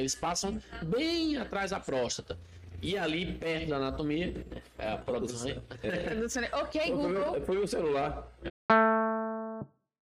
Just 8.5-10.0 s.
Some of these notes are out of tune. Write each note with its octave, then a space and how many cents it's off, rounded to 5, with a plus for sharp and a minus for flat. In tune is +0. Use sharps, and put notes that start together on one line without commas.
A3 +15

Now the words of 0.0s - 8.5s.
Eles passam bem atrás da próstata. E ali, perto da anatomia, é a produção. Ok, Foi Google. meu, foi meu celular.